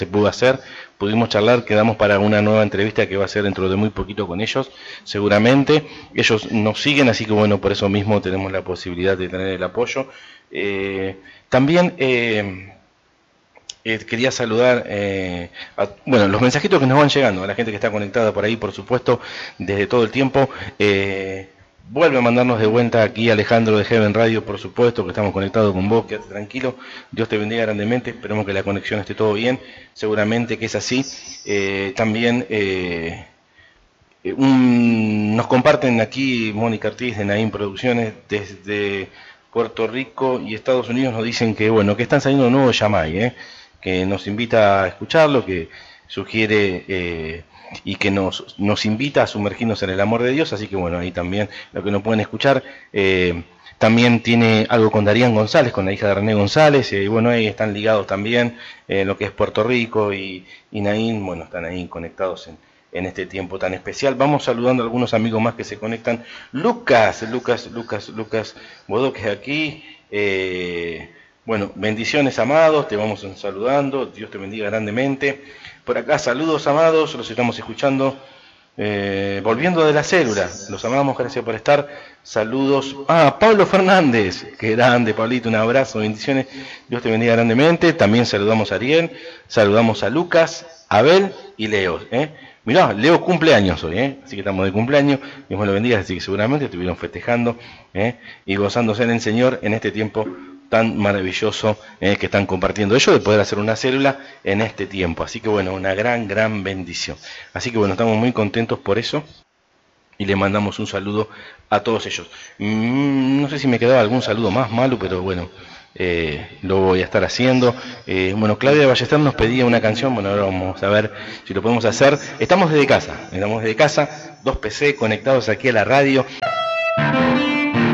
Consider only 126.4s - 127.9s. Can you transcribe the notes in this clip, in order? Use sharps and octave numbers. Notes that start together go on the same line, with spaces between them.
E5 F5
D2
E2 C4
D4
D#2 A#2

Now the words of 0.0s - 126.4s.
se pudo hacer, pudimos charlar, quedamos para una nueva entrevista que va a ser dentro de muy poquito con ellos, seguramente, ellos nos siguen, así que bueno, por eso mismo tenemos la posibilidad de tener el apoyo. Eh, también... Eh, eh, quería saludar, eh, a, bueno, los mensajitos que nos van llegando, a la gente que está conectada por ahí, por supuesto, desde todo el tiempo. Eh, vuelve a mandarnos de vuelta aquí Alejandro de Heaven Radio, por supuesto, que estamos conectados con vos, quédate tranquilo, Dios te bendiga grandemente, esperemos que la conexión esté todo bien, seguramente que es así. También nos comparten aquí Mónica Ortiz de Naim Producciones desde Puerto Rico y Estados Unidos nos dicen que bueno, que están saliendo nuevos Yamai, ¿eh? Que nos invita a escucharlo, que sugiere eh, y que nos, nos invita a sumergirnos en el amor de Dios, así que bueno, ahí también lo que nos pueden escuchar. Eh, también tiene algo con Darían González, con la hija de René González, y bueno, ahí están ligados también en lo que es Puerto Rico y, y Naín, bueno, están ahí conectados en, en este tiempo tan especial. Vamos saludando a algunos amigos más que se conectan. Lucas, Lucas, Lucas, Lucas Bodoque aquí. Eh, bueno, bendiciones amados, te vamos saludando, Dios te bendiga grandemente. Por acá, saludos amados, los estamos escuchando. Eh, volviendo de la célula, los amamos, gracias por estar. Saludos. Ah, Pablo Fernández, qué grande, Pablito, un abrazo, bendiciones. Dios te bendiga grandemente. También saludamos a Ariel, saludamos a Lucas, Abel y Leo. ¿eh? Mirá, Leo cumpleaños hoy, ¿eh? así que estamos de cumpleaños, Dios me lo bendiga, así que seguramente estuvieron festejando ¿eh? y gozándose en el Señor en este tiempo tan maravilloso ¿eh? que están compartiendo ellos de poder hacer una célula en este tiempo. Así que bueno, una gran, gran bendición. Así que bueno, estamos muy contentos por eso y le mandamos un saludo a todos ellos. Mm, no sé si me quedaba algún saludo más malo, pero bueno, eh, lo voy a estar haciendo. Eh, bueno, Claudia Ballester nos pedía una canción, bueno, ahora vamos a ver si lo podemos hacer. Estamos desde casa, estamos desde casa, dos PC conectados aquí a la radio,